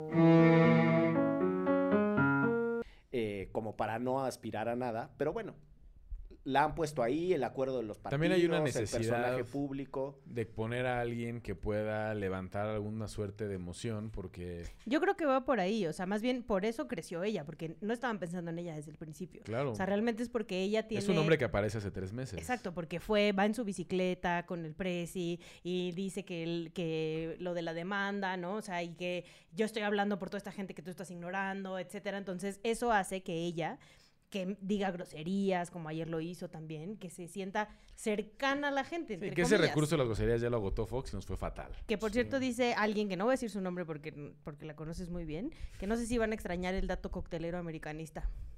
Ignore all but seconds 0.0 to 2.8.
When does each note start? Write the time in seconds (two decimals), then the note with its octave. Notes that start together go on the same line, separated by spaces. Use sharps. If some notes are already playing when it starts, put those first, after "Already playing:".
Already playing: D#3
0.12 E3 D#4
0.38 A#3
0.64 A#2
0.89 E4
1.15 C#4
1.40 F#3
1.66 C#4
1.92 G#3
2.17 C#3
2.43 A#3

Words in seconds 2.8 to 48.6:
eh, como para no aspirar a nada. Pero bueno, la han puesto ahí, el acuerdo de los partidos, También hay una el necesidad personaje público. de poner a alguien que pueda levantar alguna suerte de emoción porque, Yo creo que va por ahí, o sea, más bien por eso creció ella, porque no estaban pensando en ella desde el principio. claro, O sea, realmente es porque ella tiene... es un hombre que aparece hace tres meses. Exacto, porque fue, va en su bicicleta con el presi y dice que, el, que lo de la demanda, ¿no? O sea, y que yo estoy hablando por toda esta gente que tú estás ignorando, etcétera. Entonces, eso hace que ella que diga groserías, como ayer lo hizo también, que se sienta cercana a la gente. Sí, que ese comillas. recurso de las groserías ya lo agotó Fox y nos fue fatal. Que por cierto dice alguien que no voy a decir su nombre porque, porque la conoces muy bien, que no sé si van a extrañar el dato coctelero americanista.